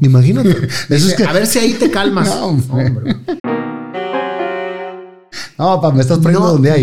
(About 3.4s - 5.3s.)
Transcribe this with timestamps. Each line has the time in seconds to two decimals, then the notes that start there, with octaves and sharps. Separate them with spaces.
3.44 B2 D#3 A#3
3.95 F#3 G4
4.13 C4 C5 G#5
4.39 F4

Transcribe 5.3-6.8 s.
No, papá, me estás poniendo No, donde hay.